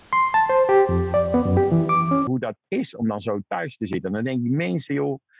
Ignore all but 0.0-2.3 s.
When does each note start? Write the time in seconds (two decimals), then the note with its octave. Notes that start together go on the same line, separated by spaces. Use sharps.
0.13 C6
0.34 A5
0.49 C5
0.69 G4
0.89 F2
1.14 D5
1.34 B3
1.45 F#2
1.57 G4
1.72 E3
1.89 D6
2.11 C#4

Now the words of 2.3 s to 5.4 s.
hoe dat is om dan zo thuis te zitten. En dan denk je mensen, joh,